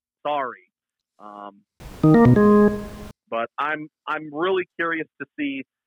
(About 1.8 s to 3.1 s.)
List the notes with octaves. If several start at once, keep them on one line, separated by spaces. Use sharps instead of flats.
D#3
A#3
B2
G#3